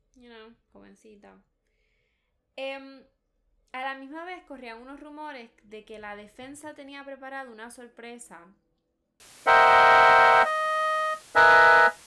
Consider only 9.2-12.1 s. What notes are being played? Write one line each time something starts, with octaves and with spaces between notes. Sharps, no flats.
A#4 C5 D#5 E5 F#5 G5
D#5
A#4 B4 D#5 E5 G#5